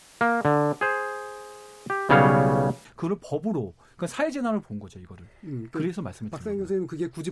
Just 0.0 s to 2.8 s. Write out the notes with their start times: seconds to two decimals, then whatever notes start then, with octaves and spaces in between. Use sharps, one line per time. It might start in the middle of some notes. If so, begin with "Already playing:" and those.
0.21 A#3
0.45 D3
0.81 G#4 C5
1.90 G4
2.09 B1 C#3 G3 B3 C#5 F5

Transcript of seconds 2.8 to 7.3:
그걸 법으로 그러니까 사회 재난을 본 거죠 이거를. 음. 그 그래서 말씀을 거예요. 교수님 그게 굳이